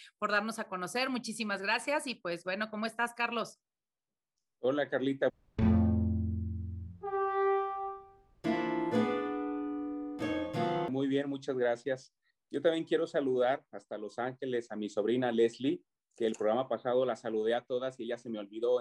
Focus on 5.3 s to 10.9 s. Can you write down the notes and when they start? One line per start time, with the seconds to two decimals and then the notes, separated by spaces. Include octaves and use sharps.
5.59 F2 A2
7.04 G4
8.44 E3 F3 A#3 D4 E4
8.91 B3 D4 G#4 B4 D5
10.19 F2 D#4 C#5
10.53 D#3 F3 F#3 B3 C4